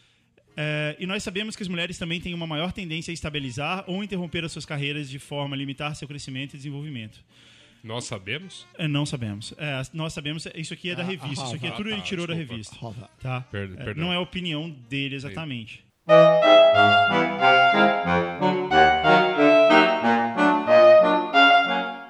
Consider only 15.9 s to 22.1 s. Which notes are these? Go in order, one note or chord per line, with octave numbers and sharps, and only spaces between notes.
E3 D#5
G3 C4 D#4 G#4 E5
G#2 F5
E3 G3 B3 E4
C3 F5
D#3 G#3 C4 E4
F2
D3 F#3
D#2 F#5
D#3 F#3 F5
D3 E5
F#3 A#3 D#4 G4
A#2
F#3 A3 D4
A#2 D#5
F#3 A#3 D4 F4
C#3 F5
F#3 A#3 C#4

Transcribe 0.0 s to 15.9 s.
É, e nós sabemos que as mulheres também têm uma maior tendência a estabilizar ou interromper as suas carreiras de forma a limitar seu crescimento e desenvolvimento. Nós sabemos. É, não sabemos. É, nós sabemos, isso aqui é da Ah, revista, isso aqui é ah, tudo tá, ele tirou da revista. Tá? É, perdão. não é a opinião dele exatamente.